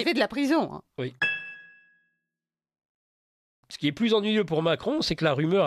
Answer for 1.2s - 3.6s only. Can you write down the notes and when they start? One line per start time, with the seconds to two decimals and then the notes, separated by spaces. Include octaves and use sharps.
1.22 G#6 E7